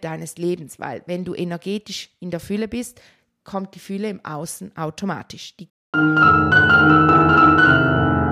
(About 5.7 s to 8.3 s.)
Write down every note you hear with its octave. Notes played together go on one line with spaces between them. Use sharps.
D#3 F6
F6
F1 E6
F1 F#6
F6
D#3
E6
E2 E6
F6
D#3 E6
F#6
C3 F6
F1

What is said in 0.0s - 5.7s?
deines Lebens. Weil wenn du energetisch in der Fülle bist, kommt die Fülle im Außen automatisch. Die